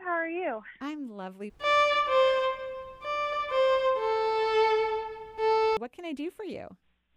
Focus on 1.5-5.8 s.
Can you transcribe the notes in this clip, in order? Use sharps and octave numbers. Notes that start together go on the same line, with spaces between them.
D5
C5
D5
C5
A4
A4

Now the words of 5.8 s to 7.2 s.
What can I do for you?